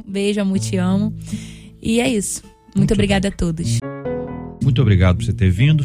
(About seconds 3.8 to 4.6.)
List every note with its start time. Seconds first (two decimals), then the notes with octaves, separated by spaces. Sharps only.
3.82 C#3 C#4 C#5
4.05 E1 B3 B4
4.27 E1 B3 B4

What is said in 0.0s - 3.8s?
Beijo, amo, te amo. E é isso. Muito, muito obrigada a todos.